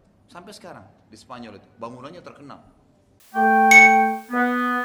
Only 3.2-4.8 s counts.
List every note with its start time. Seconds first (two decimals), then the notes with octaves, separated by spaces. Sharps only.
3.34 A3 G5
3.71 C#7
4.31 B3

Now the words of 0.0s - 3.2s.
Sampai sekarang di Spanyol itu, bangunannya terkenal.